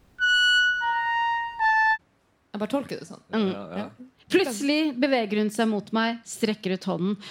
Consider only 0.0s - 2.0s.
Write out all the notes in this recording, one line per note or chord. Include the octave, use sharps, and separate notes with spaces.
F#6
A#5
A5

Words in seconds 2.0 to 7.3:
Jeg bare tolker det sånn. Ja, ja. Plutselig beveger hun seg mot meg, strekker ut hånden